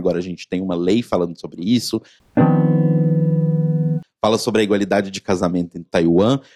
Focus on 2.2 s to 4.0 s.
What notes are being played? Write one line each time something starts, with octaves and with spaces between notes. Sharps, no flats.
D#3 F3 B3 C4 D4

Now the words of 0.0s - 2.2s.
Agora a gente tem uma lei falando sobre isso,